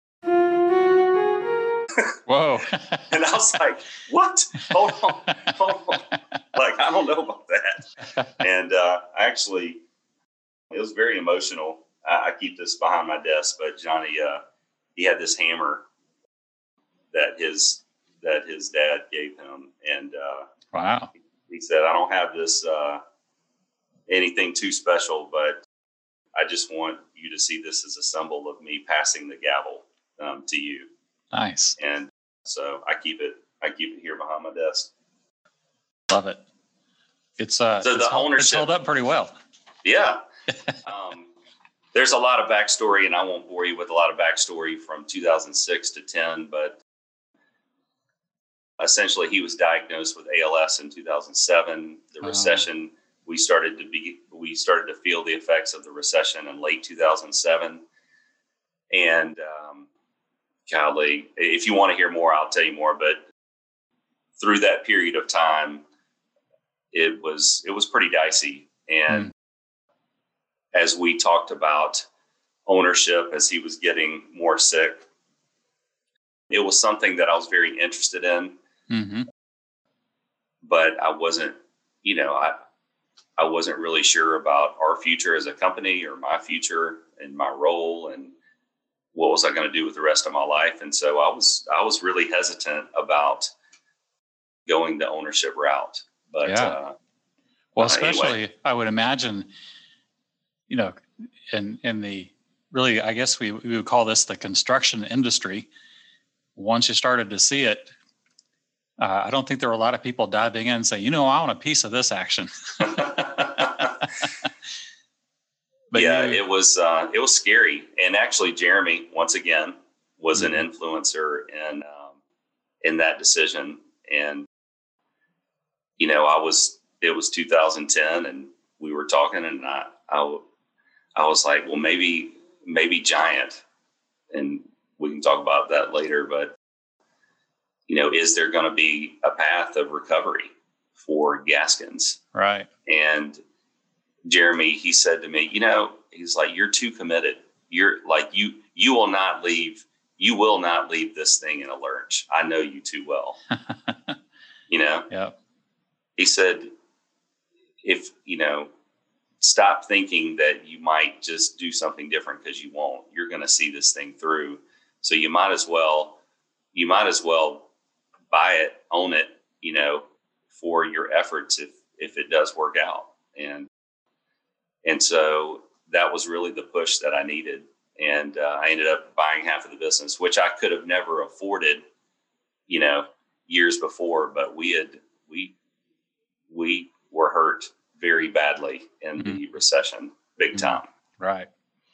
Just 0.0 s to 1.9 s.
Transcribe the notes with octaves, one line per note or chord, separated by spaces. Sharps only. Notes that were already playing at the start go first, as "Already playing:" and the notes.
F4
F#4
G#4
A#4